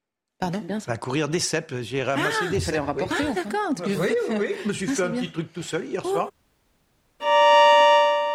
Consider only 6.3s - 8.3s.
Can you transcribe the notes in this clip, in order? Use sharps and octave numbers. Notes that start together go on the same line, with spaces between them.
D5 A#5